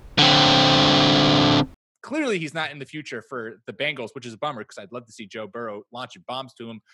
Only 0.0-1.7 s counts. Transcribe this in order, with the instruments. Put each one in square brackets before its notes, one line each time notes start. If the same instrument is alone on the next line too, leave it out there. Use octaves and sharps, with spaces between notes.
[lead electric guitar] D3 C4